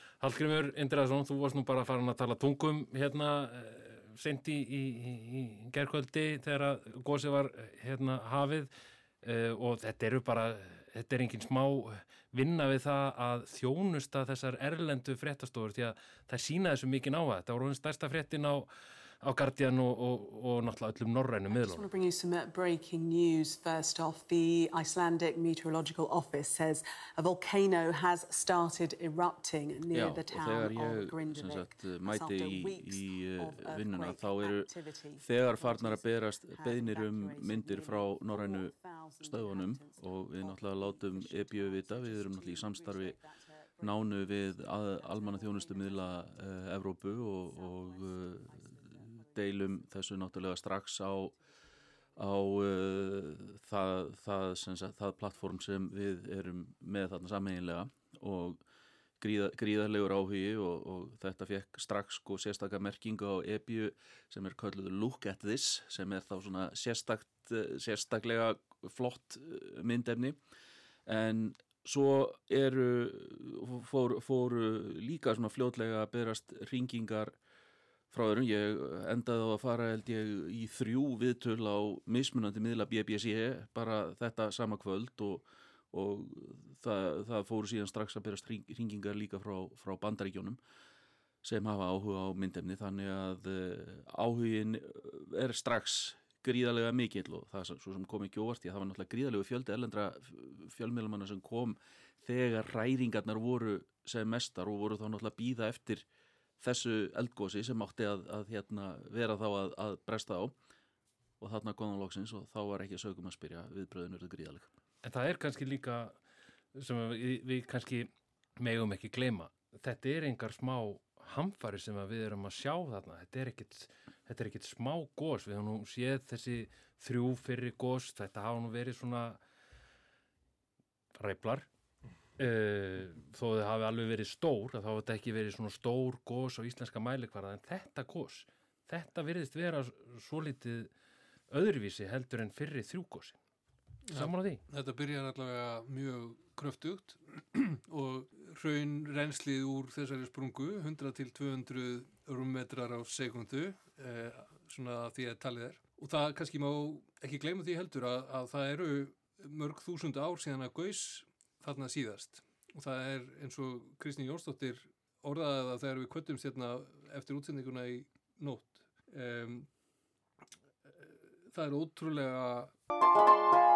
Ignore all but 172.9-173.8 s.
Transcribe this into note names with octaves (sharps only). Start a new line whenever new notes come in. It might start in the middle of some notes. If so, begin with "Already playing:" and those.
Already playing: D4 F4 D6
A5 C6
G#3 B5
A5 C6
F4 G#5 B5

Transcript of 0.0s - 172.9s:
Hallgrimur Indræðsson, þú varst nú bara farin að tala tungum hérna eh, sendi í, í, í gerðkvöldi þegar gósið var hérna hafið Uh, og þetta eru bara, þetta er engin smá vinna við það að þjónusta þessar erlendu fréttastofur því að það sína þessu mikið ná að þetta voru stærsta fréttin á, á Guardian og, og, og náttúrulega öllum norrænum I just want miðlunum. to bring you some breaking news first off. The Icelandic Meteorological Office says a volcano has started erupting near Já, the og town þegar of ég sem Grindavik. sagt, That's mæti í, í uh, vinnuna þá eru þegar farnar að berast have beðnir um myndir frá norrænu 4,000 stöðunum og við náttúrulega látum EBU vita, við erum náttúrulega í samstarfi nánu við almanna þjónustu miðla uh, Evrópu og, og uh, deilum þessu náttúrulega strax á á uh, það, það, sagt, það plattform sem við erum með þarna sammeginlega og gríða, gríðarlegur áhugi og, og þetta fekk strax sko sérstakka merkingu á EBU sem er kölluð Look at this sem er þá svona sérstakt, eh, sérstaklega flott eh, myndefni en svo eru fóru, fóru líka svona fljótlega að berast ringingar frá öðrum, ég endaði á að fara held ég í þrjú viðtöl á mismunandi miðla BBC bara þetta sama kvöld og, og það, það fóru síðan strax að berast ringingar líka frá, frá bandaríkjónum sem hafa áhuga á myndefni. Þannig að uh, áhugin er strax gríðarlega mikill og það svo sem kom ekki óvart í að það var náttúrulega gríðarlega fjöldi ellendra fjölmiðlumanna sem kom þegar ræringarnar voru sem mestar og voru þá náttúrulega býða eftir þessu eldgósi sem átti að, að hérna, vera þá að, að bresta á og þarna góðan loksins og þá var ekki sögum að spyrja viðbröðin eru gríðalega. En það er kannski líka sem við, við kannski megum ekki gleyma. Þetta er engar smá hamfari sem við erum að sjá þarna. Þetta er ekkit, þetta er ekkit smá gós. Við höfum nú séð þessi þrjú fyrir gós. Þetta hafa nú verið svona ræflar. Uh, þó þau hafi alveg verið stór þá hafa þetta ekki verið svona stór gós á íslenska mælikvarða en þetta gós þetta virðist vera svo litið öðruvísi heldur en fyrri þrjúgósi saman á því? Þetta byrjar allavega mjög kröftugt og raun renslið úr þessari sprungu 100 til 200 rúmmetrar á sekundu eh, svona því að talið er. Og það kannski má ekki gleyma því heldur að, að það eru mörg þúsund ár síðan að gaus þarna síðast. Og það er eins og Kristín Jónsdóttir orðaði það þegar við kvöttumst hérna eftir útsendinguna í nótt. Um, það er ótrúlega